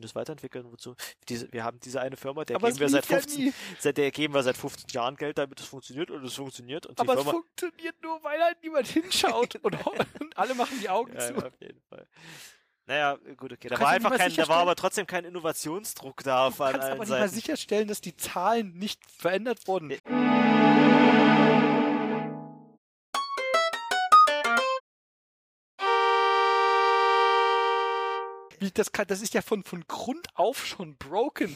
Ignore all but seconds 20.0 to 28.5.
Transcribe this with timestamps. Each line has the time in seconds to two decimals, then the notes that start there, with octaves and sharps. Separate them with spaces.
20.10 D#3 A3 B3 D4 G#4
23.14 C#6
23.37 C5
23.54 E5
23.73 A#5
23.91 F#5
24.12 D#6
24.27 D4
24.44 A#3
24.57 C5
25.80 G4 A#4